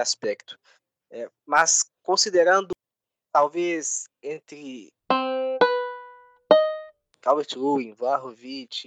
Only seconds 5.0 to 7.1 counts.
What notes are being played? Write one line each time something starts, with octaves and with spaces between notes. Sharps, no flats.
C4
B4
D#5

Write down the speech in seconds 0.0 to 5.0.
aspecto. É, mas considerando talvez entre